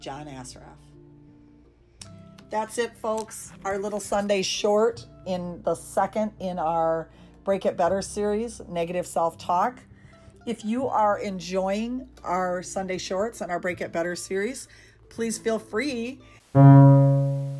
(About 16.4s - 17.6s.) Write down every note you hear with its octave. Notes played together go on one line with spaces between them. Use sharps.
C#3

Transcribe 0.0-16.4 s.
John Assaraf. That's it, folks. Our little Sunday short in the second in our Break It Better series, Negative Self Talk. If you are enjoying our Sunday shorts and our Break It Better series, please feel free